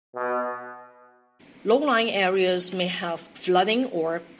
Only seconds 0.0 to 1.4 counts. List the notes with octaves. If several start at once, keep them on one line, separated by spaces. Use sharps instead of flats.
B2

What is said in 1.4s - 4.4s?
low-lying areas may have flooding or